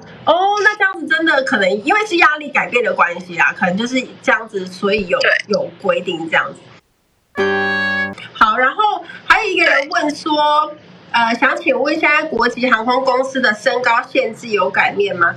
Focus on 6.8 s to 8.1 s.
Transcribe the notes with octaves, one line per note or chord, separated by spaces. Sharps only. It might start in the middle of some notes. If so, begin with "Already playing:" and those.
G2 G4 C#5 G6